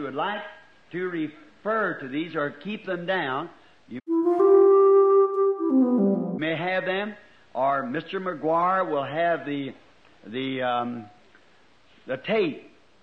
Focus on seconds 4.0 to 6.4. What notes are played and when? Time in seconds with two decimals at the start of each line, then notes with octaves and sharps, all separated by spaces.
4.08 E4
4.24 F4
4.40 G4
5.35 G4
5.59 E4
5.70 C4
5.82 B3
5.98 G3
6.14 F3